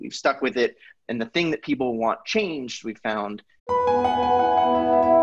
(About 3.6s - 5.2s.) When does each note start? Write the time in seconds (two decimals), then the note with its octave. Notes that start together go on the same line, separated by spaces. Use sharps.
3.69 B4 B5
3.87 G#5
3.93 B3
4.04 F#5
4.16 B4
4.23 G#5
4.39 E4 F#5
4.57 F#5
4.63 B3
4.75 E5
4.86 E4
4.92 E5
5.03 E5